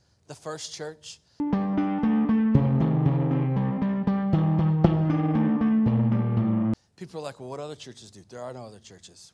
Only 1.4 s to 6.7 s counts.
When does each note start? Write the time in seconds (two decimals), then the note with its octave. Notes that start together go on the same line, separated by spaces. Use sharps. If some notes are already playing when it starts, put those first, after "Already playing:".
Already playing: D4
1.53 G3
1.77 D4
2.03 A3
2.29 A3
2.54 C3
2.80 D#3
3.05 C3
3.31 C4
3.56 G3
3.82 G3
4.07 G3
4.33 D#3
4.58 D#3
4.84 D#3
5.10 D4
5.35 A3
5.61 A3
5.86 A#2
6.12 G3
6.36 A2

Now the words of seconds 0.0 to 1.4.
The first church?